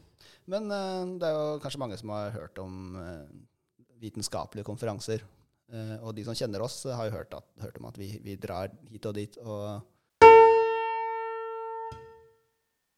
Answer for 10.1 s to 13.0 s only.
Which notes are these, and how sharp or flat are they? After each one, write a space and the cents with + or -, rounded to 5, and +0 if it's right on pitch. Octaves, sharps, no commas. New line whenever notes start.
A4 +40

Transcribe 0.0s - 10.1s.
Men eh, det er jo kanskje mange som har hørt om eh, vitenskapelige konferanser. Eh, og de som kjenner oss, eh, har jo hørt, at, hørt om at vi, vi drar hit og dit og